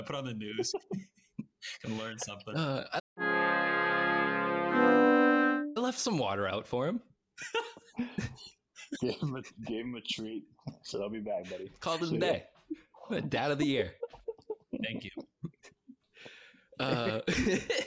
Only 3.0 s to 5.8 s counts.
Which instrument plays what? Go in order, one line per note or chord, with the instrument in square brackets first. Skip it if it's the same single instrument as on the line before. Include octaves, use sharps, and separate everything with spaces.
[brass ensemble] C#2 F3 [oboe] G#4
[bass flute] B3 [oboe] C4 [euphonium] D4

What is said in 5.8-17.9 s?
left some water out for him. Gave him a, gave him a treat. Said, "I'll be back, buddy." Called it See a ya. day. Dad of the year. Thank you. Uh,